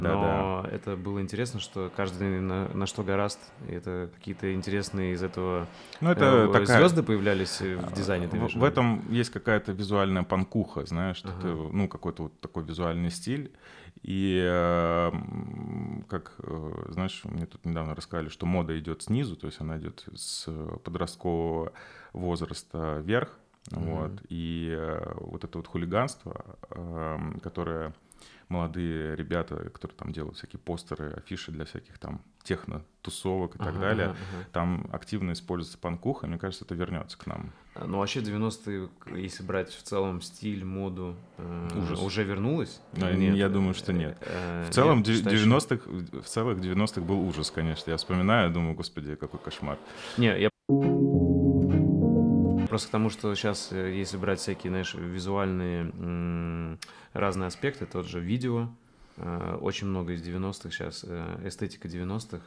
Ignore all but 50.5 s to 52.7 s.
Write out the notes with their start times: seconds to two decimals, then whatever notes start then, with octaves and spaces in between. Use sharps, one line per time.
50.69 C#3
50.84 F3
50.99 C#3
51.14 F2
51.28 C#3
51.43 C#3
51.57 F#2
51.72 D#3
51.87 F#2
52.02 A#3
52.16 A#3
52.30 F#2
52.45 A#3